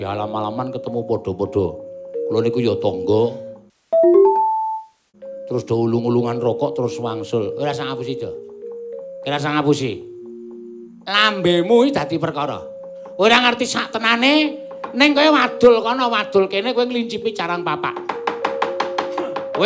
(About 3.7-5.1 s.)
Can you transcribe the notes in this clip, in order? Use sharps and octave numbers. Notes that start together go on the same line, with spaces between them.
E5
F4
G4
A5
A5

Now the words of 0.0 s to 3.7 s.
alam-alaman ketemu padha-padha. Kula niku ya tangga.